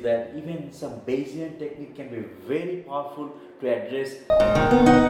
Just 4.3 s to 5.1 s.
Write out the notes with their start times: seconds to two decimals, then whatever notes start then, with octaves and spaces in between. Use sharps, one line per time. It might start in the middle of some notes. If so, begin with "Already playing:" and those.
Already playing: D#5
4.40 G#2
4.55 D#3
4.71 B3
4.86 D#4 F#5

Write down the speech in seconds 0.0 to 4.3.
that even some Bayesian technique can be very powerful to address